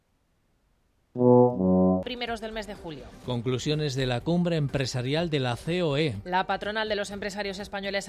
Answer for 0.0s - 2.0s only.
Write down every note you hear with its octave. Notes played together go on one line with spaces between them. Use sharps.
B2
F#2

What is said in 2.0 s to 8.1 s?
primeros del mes de julio. Conclusiones de la cumbre empresarial de la COE. La patronal de los empresarios españoles